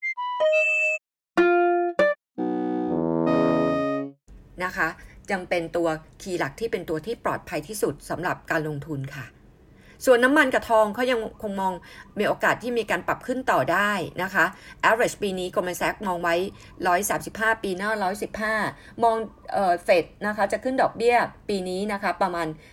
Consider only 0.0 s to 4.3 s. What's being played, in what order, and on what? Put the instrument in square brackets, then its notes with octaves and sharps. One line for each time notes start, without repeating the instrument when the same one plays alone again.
[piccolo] C7
B5
[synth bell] D#5
[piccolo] E7
[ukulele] F4
D5
[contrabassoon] B1 [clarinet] B3
[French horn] E2
[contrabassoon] C#3 [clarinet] D#5